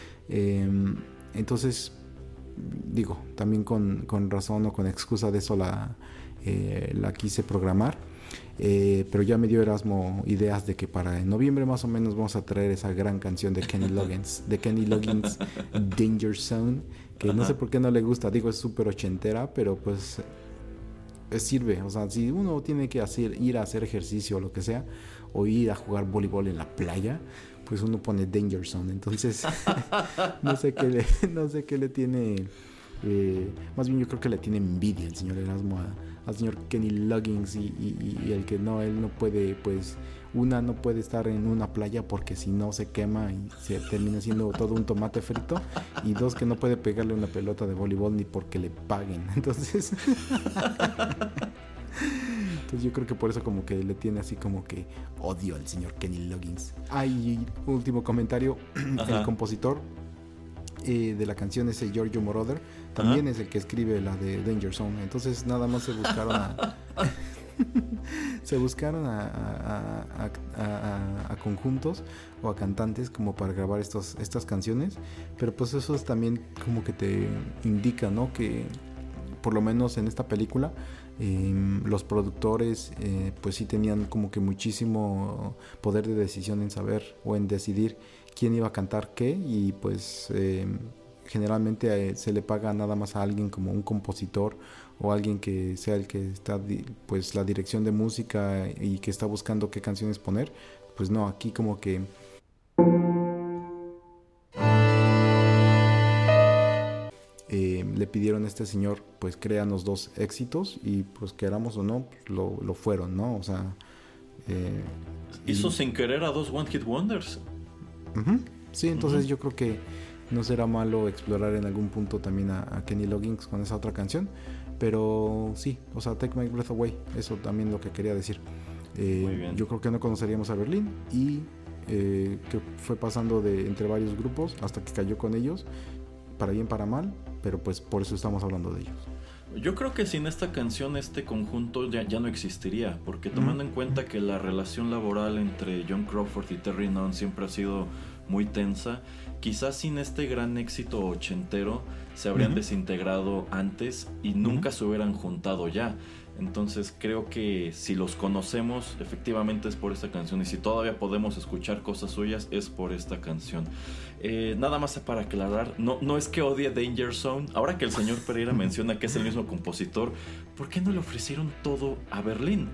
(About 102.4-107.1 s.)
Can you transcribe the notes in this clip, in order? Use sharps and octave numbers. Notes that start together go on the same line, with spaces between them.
F3
A2 D4 B4
D#5